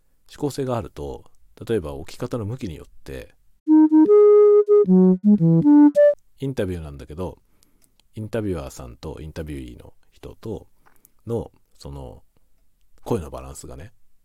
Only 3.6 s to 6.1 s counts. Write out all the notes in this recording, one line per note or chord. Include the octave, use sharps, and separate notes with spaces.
D#4
D#4
G#4
G#4
F#3
G#3
E3
D4
D5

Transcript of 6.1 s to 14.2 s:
インタビューなんだけど、インタビュアーさんとインタビューイーの人との、その、声のバランスがね、